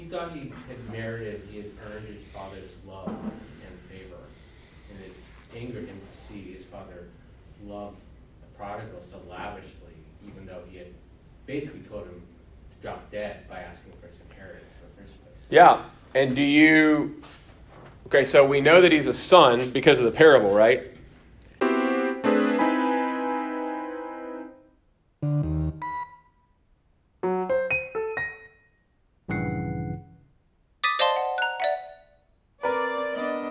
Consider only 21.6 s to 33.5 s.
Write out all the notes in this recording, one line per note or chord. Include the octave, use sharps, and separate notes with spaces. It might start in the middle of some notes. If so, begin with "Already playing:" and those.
B3 C4 E4 F#4 G4 C5
A3 C4 D4 G#4 B4
C4 D#4 E4 B4 G#5 B5
D3
D#2
B5
F#3
C5
D#7
A4
A#6
A#1 G2 C#3 E3 F#5 C7
D6 D#6 A6 B6 D#7
C5 D5 D#5 F5 A5 C6
F#5
A#5 F#6
D5 E5 F#5
C4 A#4 B4 D5
B3 D4 D#5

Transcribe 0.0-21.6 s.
thought he had merited, he had earned his father's love and favor, and it angered him to see his father love the prodigal so lavishly, even though he had basically told him drop dead by asking for his inheritance in the first place. Yeah. And do you. Okay, so we know that he's a son because of the parable, right?